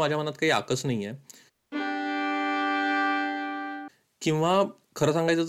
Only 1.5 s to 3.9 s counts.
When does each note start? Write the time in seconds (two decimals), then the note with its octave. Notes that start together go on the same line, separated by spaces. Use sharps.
1.73 D4 G4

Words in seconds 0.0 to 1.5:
माझ्या मनात काही आकस नाही आहे